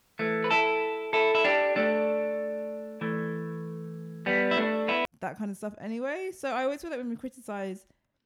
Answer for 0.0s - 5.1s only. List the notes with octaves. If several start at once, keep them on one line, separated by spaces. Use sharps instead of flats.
E3 A3
B4
E4 A4
E4 A4
E4
D4 G4
A3 D4
E3 A3
G3 B3
E4
A3 D4
B3 E4